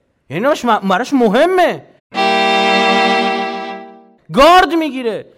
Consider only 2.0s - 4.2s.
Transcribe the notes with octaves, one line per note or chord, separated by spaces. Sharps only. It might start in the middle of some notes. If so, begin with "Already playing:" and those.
G3 A#3 E4 G4